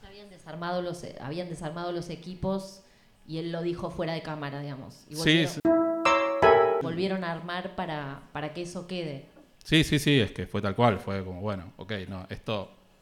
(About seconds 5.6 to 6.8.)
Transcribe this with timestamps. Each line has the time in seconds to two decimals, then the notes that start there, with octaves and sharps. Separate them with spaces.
5.65 E4
6.05 C#5 A#5 C6 D6 E6
6.42 G4 A4 A#4 E5 G#5 B5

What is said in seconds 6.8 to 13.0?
volvieron a armar para, para que eso quede. Sí, sí, sí, es que fue tal cual, fue como, bueno, ok, no, esto